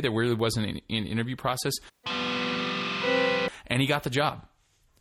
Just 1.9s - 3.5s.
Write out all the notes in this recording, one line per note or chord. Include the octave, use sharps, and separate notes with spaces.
F3 G3 B3
C4 B4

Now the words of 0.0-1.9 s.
There really wasn't an, an interview process,